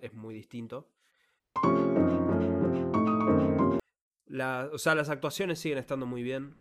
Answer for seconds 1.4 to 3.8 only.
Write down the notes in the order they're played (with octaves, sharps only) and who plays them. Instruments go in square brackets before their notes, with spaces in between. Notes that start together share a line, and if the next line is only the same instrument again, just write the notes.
[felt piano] C6
C3 F3 A3 C#4 C#6
F#2 F3 C4 D#4
F#2 F3 A3 C#4
C3 F3 C4
A2 A3 D#4 C#6
D#6
C#6
F#2 D#3 A3 C4 D#4
C3 F3 A#3 C#4 C6